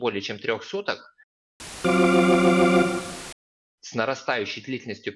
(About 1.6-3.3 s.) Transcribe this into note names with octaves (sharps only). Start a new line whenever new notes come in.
F3 F#3 C4 F5 D6